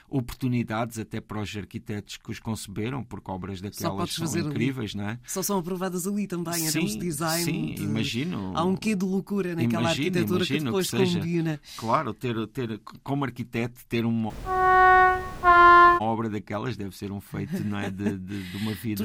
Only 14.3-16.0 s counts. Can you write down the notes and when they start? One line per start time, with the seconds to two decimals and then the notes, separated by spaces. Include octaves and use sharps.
14.48 F#4
15.45 F4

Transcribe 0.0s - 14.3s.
oportunidades até para os arquitetos que os conceberam, porque obras daquelas são fazer ali. incríveis, não é? Só são aprovadas ali também, em Sim, termos de design. sim, de- imagino. Há um quê de loucura naquela Imagino, arquitetura que imagino depois que seja. combina. Claro, ter, ter, como arquiteto, ter uma